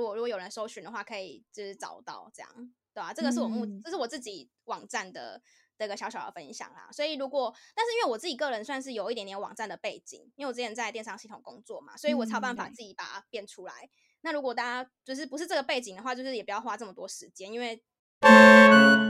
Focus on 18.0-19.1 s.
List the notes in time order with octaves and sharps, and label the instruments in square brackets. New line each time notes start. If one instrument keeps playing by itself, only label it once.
[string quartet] A3 [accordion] C5 A5 [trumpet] C#5
[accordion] C#3 F#6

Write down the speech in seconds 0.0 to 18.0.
如果如果有人搜寻的话，可以就是找到这样，对吧、啊？这个是我目，这是我自己网站的这个小小的分享啦。所以如果，但是因为我自己个人算是有一点点网站的背景，因为我之前在电商系统工作嘛，所以我才有办法自己把它变出来。那如果大家就是不是这个背景的话，就是也不要花这么多时间，因为